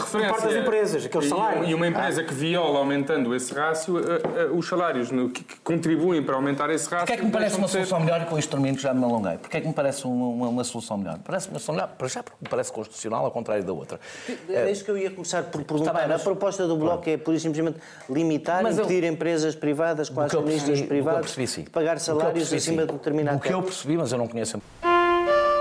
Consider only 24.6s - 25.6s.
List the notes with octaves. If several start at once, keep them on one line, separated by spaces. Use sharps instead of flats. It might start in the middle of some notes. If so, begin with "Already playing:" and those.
F4
D5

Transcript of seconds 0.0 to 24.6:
por parte das empresas, aqueles salários. E uma empresa ah. que viola aumentando esse rácio, eh, eh, os salários que contribuem para aumentar esse rácio. Porquê é que me parece uma solução melhor e com este instrumento já me alonguei? Porquê é que me parece uma, uma, uma solução melhor? Parece uma solução melhor, para já porque me parece constitucional, ao contrário da outra. É isso que eu ia começar por perguntar. A proposta do Bloco é, por e simplesmente, limitar, impedir empresas privadas, quase ministros privados, pagar salários salários acima de determinado O que eu percebi, mas eu não conheço em